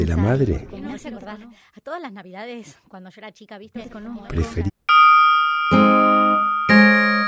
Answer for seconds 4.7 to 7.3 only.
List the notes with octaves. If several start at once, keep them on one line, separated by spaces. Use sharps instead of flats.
D#6 F6 D7
G#3 C4 D#4
G#3 C5 C#5 G#6 A#6 D7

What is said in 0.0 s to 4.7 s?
de la madre, me hace acordar a todas las navidades cuando yo era chica, ¿viste? preferí